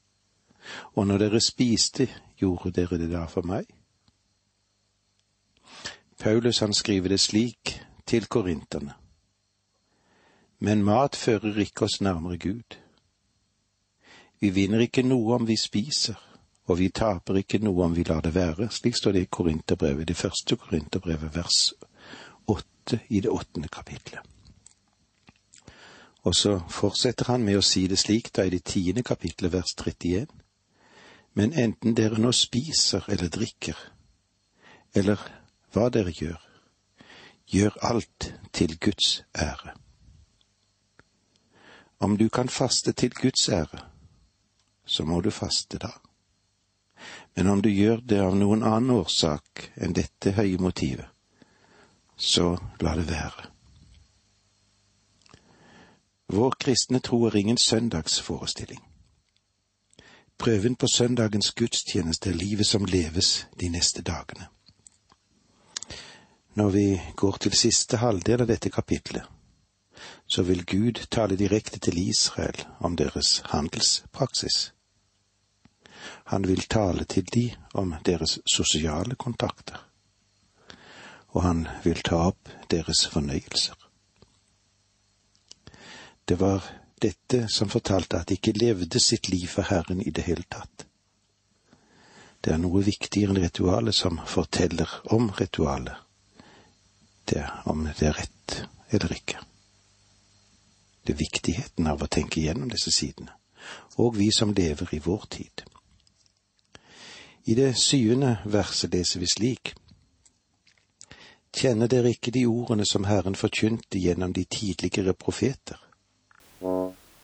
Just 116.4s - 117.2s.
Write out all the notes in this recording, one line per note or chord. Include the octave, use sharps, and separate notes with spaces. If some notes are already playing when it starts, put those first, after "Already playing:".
F#2